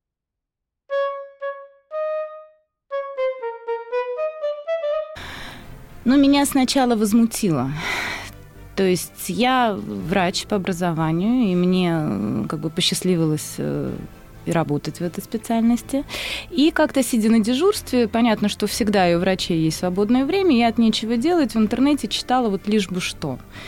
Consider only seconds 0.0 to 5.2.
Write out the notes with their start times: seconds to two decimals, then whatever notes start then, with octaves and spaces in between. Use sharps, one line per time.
0.91 C#5
1.42 C#5
1.93 D#5
2.92 C#5
3.18 C5
3.42 A#4
3.68 A#4
3.92 B4
4.18 D#5
4.43 D5
4.68 E5
4.83 D5
4.93 D#5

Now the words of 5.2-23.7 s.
Ну, меня сначала возмутило. То есть я врач по образованию, и мне как бы посчастливилось и работать в этой специальности. И как-то сидя на дежурстве, понятно, что всегда и у врачей есть свободное время, я от нечего делать в интернете читала вот лишь бы что.